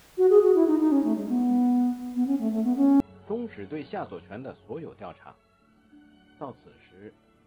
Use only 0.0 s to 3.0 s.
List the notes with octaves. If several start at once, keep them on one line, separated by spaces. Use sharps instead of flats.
F#4
G#4
F#4
E4
D#4
D#4
C#4
A3
G#3
B3
B3
C#4
A3
A3
B3
C#4